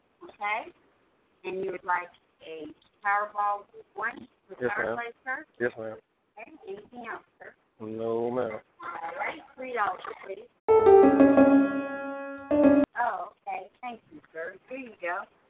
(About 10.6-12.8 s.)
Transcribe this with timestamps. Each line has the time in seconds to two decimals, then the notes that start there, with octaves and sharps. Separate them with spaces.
10.68 A4
10.79 A4
10.86 G4
11.03 C#4
11.20 C#4
11.37 C#4
12.51 D4
12.63 C#4